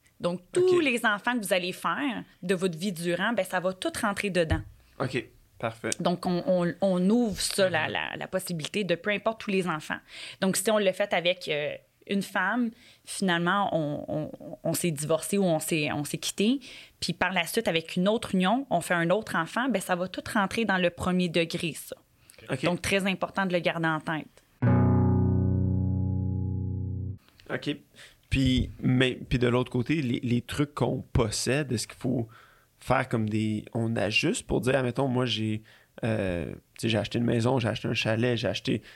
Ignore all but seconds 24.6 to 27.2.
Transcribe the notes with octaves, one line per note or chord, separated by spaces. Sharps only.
F#2 B2